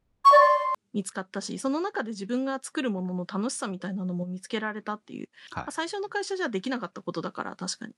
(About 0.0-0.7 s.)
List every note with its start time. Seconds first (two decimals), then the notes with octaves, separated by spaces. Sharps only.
0.25 C#6
0.32 D5
0.40 C6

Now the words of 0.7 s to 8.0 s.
見つかったし、その中で自分が作るものの楽しさみたいなのも見つけられたっていう。はいまあ最初の会社じゃできなかったことだから、確かに。